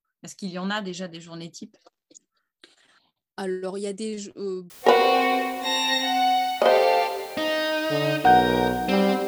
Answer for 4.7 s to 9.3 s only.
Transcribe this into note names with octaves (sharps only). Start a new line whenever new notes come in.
C4 F#4 A#4 B4
C4 A5 A#6
F#5
G4 A4 C5 D#5 F5
D#4
D3
B1 A#4 F#5 G6
G3 C4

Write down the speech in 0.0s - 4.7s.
Est-ce qu'il y en a déjà des journées types? Alors, il y a des,